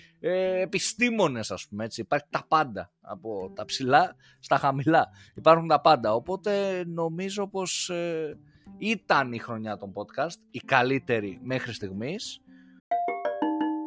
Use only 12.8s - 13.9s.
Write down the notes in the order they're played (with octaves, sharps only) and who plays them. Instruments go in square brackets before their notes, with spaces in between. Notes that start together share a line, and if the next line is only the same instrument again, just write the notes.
[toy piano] F5
G4
D5
D#4
D#4